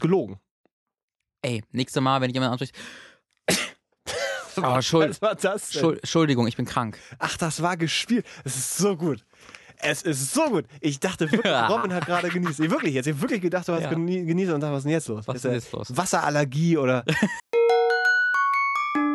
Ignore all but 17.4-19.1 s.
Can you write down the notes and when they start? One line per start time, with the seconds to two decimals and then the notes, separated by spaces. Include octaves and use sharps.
17.53 A#4
17.69 F#5
17.90 F#6
18.05 F#6
18.34 C#6
18.54 C#7
18.76 D6
18.95 D4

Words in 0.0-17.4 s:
ist gelogen. Ey, nächstes Mal, wenn jemand anspricht. oh, Schuld, Was war das denn? Schuld, Entschuldigung, ich bin krank. Ach, das war gespielt. Es ist so gut. Es ist so gut. Ich dachte wirklich, Robin hat gerade genießt. Ich wirklich jetzt. Ich wirklich gedacht, du hast Ja. genie- genießt und dachte, was ist denn jetzt los? Was ist denn jetzt los? Wasserallergie oder